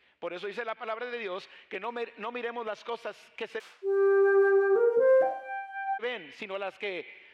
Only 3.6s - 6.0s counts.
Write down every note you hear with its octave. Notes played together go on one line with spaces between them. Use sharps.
G4
A#4
A#4
C5
G5